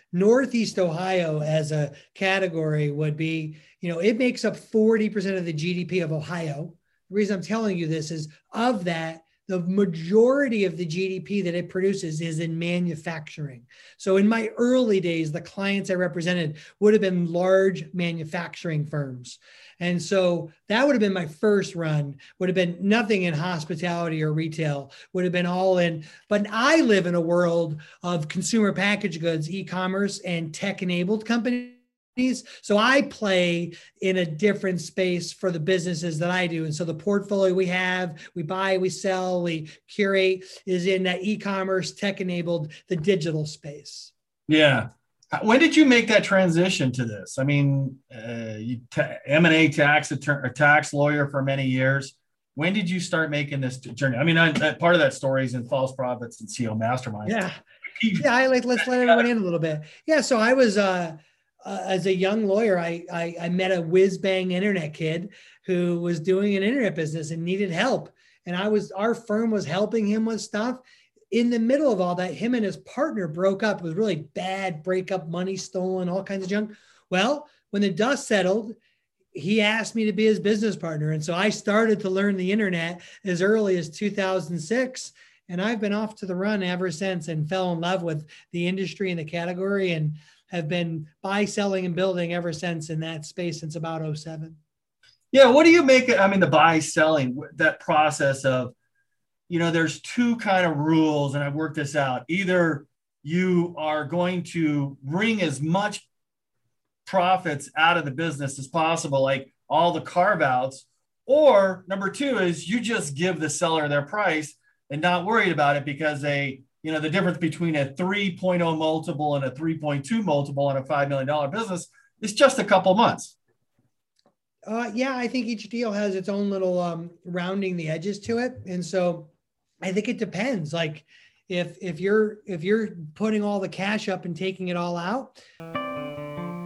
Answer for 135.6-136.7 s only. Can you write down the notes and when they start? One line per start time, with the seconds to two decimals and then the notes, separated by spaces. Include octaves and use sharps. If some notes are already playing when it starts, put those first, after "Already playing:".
Already playing: E3
135.75 C4 D5
135.96 D3
136.17 D3
136.37 F3